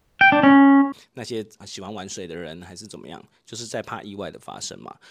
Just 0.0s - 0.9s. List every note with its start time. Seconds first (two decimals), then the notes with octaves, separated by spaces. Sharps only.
0.21 G5
0.32 D4
0.43 C#4